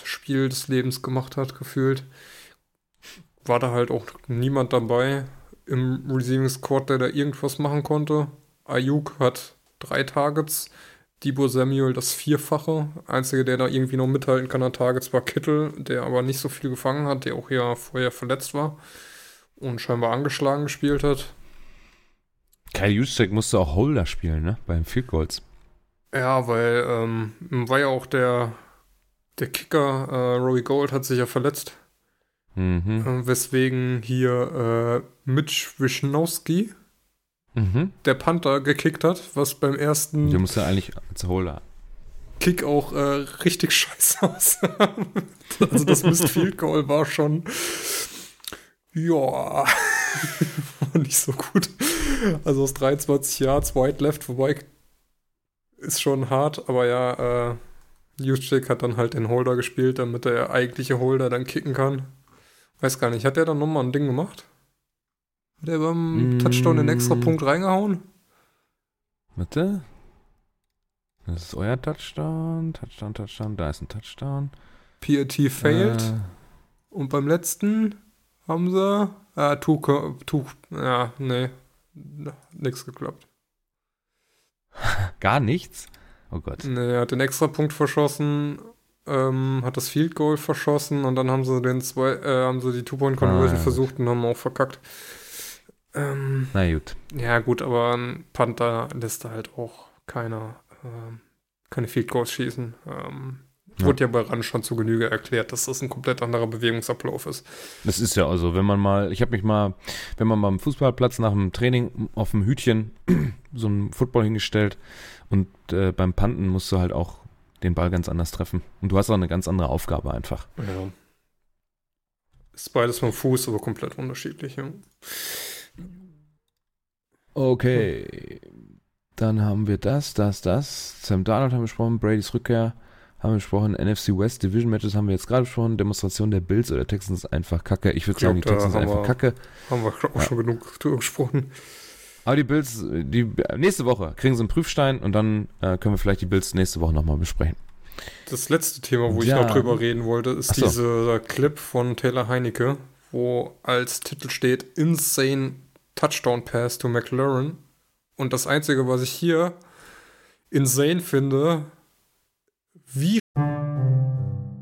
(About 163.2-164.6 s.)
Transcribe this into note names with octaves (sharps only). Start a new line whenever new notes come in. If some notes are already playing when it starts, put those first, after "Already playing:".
D3
C3
G2